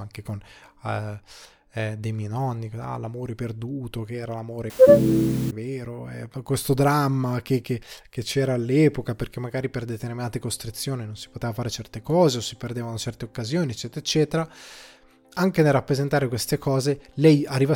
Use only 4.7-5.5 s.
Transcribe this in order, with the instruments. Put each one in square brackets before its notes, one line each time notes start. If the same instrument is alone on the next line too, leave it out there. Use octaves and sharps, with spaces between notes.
[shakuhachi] C5
[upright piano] C2 C3 E3 A3 [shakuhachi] D5